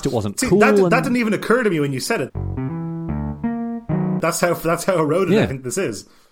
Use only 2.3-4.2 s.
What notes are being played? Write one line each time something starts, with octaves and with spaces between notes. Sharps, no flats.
F#1
C3
E3
D2
A#3
D#3 E3 F#3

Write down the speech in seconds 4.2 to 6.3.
That's how that's how eroded Yeah. I think this is.